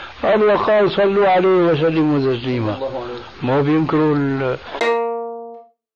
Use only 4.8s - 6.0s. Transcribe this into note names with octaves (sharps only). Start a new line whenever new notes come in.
A#3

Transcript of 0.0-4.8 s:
الله قال صلوا عليه وسلموا تسليما. ما بينكروا